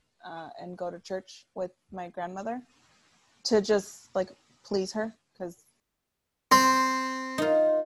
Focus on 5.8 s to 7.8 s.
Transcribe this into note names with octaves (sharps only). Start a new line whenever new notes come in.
C4 C5
D#4 F4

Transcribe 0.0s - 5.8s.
uh, and go to church with my grandmother to just like please her because